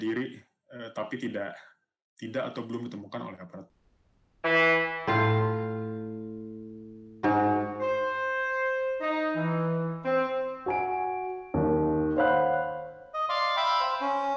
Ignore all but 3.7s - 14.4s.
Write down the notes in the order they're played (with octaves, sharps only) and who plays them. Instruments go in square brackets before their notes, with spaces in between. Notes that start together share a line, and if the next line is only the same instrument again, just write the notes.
[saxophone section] E3
[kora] A2 F4 F5
G#2 F#4
[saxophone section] C5
D#4
E3
C4
[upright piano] F#4 G#5 D7
D#2 D#3
C5 C#5 F5 F#5 B5 F#6
[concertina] D#5
D5 F5 C6
E5 F5 G5 B5
C5
C#4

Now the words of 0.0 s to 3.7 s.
diri tapi tidak tidak atau belum ditemukan oleh aparat